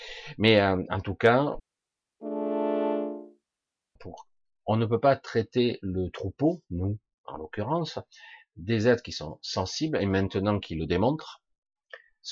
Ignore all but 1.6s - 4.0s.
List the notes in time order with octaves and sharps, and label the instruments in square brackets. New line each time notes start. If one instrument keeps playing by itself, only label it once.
[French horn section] A3 D4 F4 G#4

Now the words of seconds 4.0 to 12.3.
pour, on ne peut pas traiter le troupeau, nous, en l'occurrence, des êtres qui sont sensibles et maintenant qui le démontrent, parce